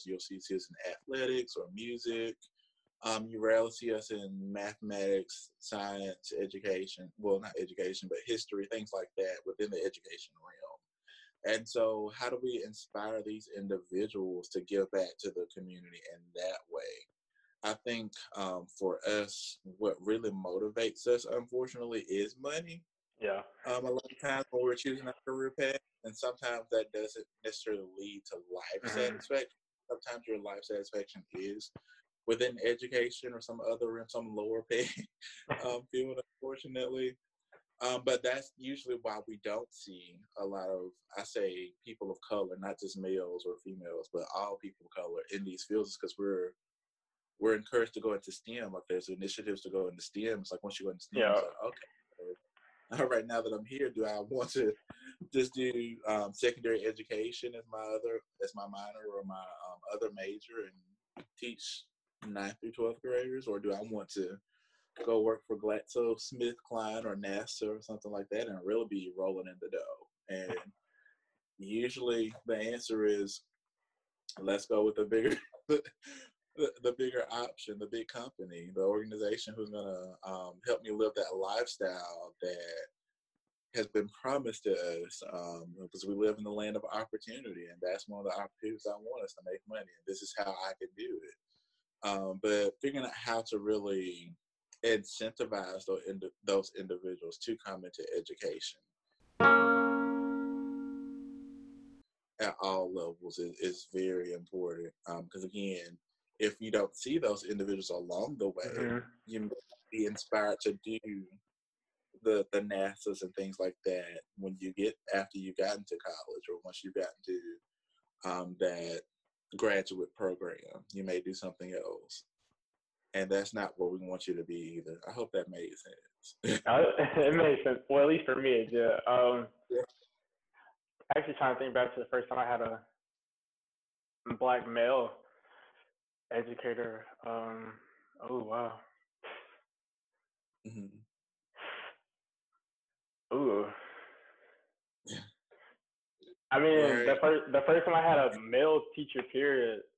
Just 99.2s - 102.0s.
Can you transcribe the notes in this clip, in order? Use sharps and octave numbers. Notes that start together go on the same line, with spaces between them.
A#3 C#4